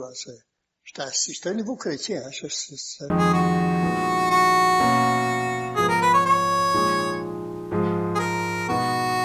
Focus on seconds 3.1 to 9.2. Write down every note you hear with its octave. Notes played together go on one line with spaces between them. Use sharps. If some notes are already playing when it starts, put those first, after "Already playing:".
Already playing: F2 D#3 G#3 D#4
G#4
F#4
A#2 G#3 B3 D#4
F#4
B2 A#3 C#4
G#2 F3 B3 G#4
A#4
B4
C#5
C#5
A#2 F3 G#3 D#4
G#2 F3 G#3
G#4
A#4
B2 G#3 B3 D#4 F#4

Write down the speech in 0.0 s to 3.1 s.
Hein, j'étais assis, j'étais un nouveau chrétien, hein, c'est